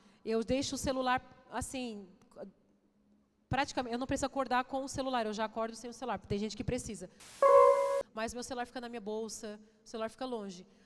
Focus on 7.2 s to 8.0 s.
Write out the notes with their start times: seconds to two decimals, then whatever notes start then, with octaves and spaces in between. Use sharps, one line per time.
7.42 C#5
7.45 C6
7.48 B4